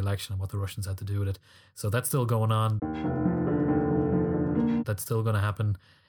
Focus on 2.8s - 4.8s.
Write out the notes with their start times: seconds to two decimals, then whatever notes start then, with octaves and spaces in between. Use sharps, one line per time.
2.82 D#2
3.04 F1
3.25 F3
3.47 D3
3.68 D#2
3.91 F1
4.12 F3
4.33 D3
4.55 A#3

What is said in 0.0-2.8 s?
election and what the Russians had to do with it. So that's still going on.